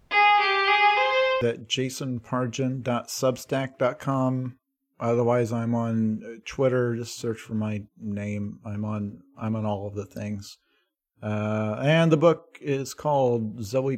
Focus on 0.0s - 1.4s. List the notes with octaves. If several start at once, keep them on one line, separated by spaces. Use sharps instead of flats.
G#4
G4
G#4
C5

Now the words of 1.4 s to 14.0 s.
at jasonpargin.substack.com. Otherwise, I'm on uh, Twitter. Just search for my name. I'm on. I'm on all of the things. Uh, and the book is called Zoe